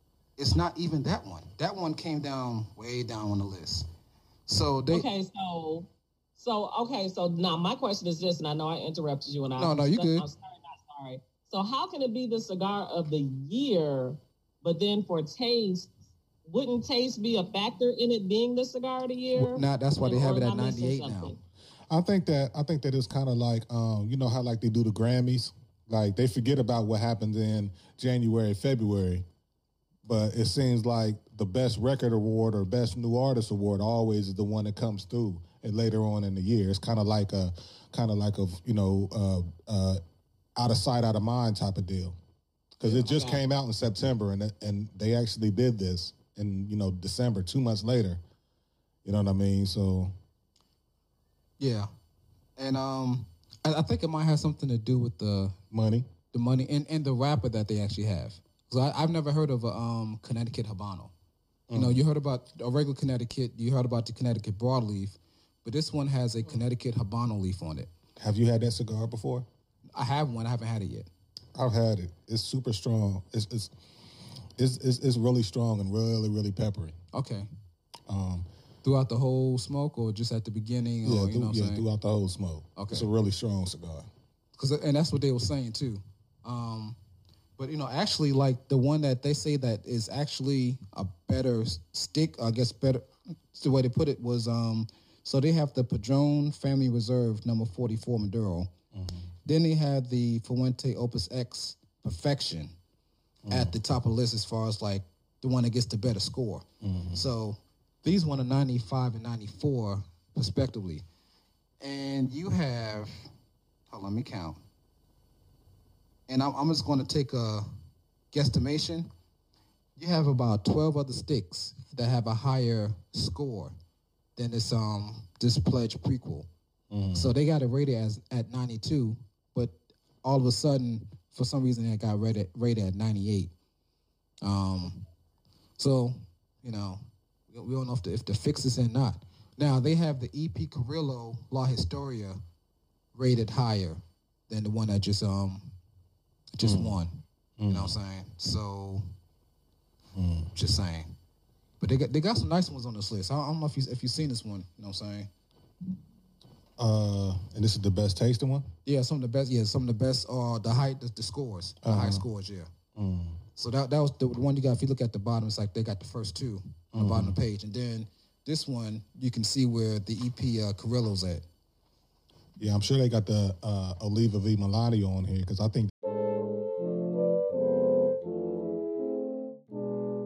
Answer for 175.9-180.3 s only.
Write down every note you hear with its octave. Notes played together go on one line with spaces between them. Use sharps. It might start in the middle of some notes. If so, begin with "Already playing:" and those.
A2 G#3 D4 A4 C5
A4 C5
C3 F3 A3 D4
B4 D5
F2 C3 G#3 B3 D4 A4 C5
F2 E3 A3 D4 F4 A4
E4 G#4
D3 A3 C4
B2 G#3 D4